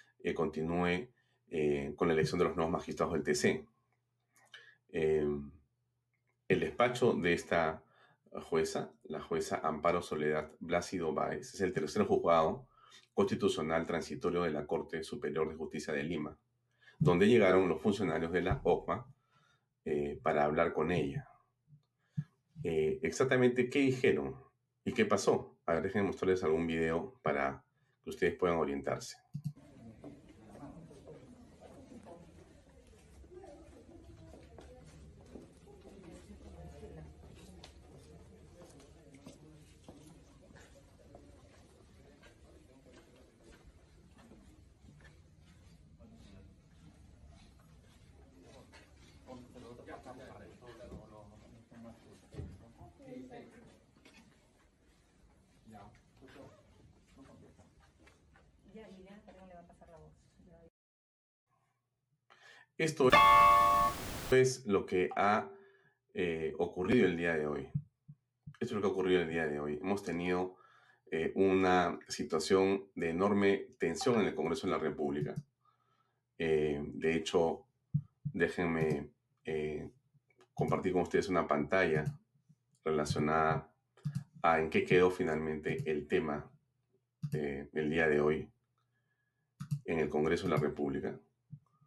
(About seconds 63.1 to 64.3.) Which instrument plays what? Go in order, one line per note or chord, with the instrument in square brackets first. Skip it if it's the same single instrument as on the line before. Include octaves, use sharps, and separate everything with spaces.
[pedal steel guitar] D5 F5 A5 C#6